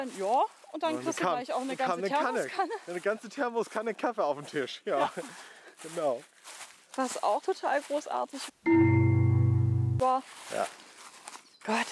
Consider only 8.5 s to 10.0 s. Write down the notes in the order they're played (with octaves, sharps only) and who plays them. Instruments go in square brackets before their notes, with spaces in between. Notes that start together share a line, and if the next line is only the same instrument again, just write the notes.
[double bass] G2 B2 [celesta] E4 C7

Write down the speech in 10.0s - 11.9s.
war. Ja. Gott,